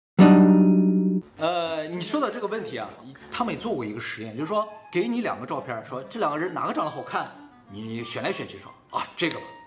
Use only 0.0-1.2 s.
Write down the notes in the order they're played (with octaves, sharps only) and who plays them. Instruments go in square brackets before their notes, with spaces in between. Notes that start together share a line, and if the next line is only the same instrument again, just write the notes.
[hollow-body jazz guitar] F#3 G3 D4 D#4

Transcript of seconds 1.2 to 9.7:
呃，你说到这个问题啊，他们也做过一个实验，就是说给你两个照片，说这两个人哪个长得好看，你选来选去说啊这个吧。